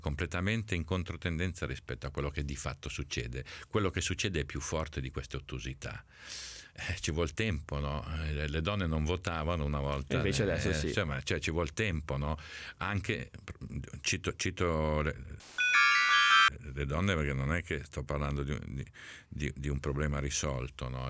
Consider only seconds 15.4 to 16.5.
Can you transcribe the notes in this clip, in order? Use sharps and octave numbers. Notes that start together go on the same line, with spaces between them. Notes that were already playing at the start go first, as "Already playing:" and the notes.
F#6 D#7
D6 F6 G#6 A6 C#7 D7
B6 F7
D6 F#6 G#6 G7
D6 E6 G6 D#7 G7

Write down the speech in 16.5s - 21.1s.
le donne perché non è che sto parlando di, un- di- di- di un problema risolto, no?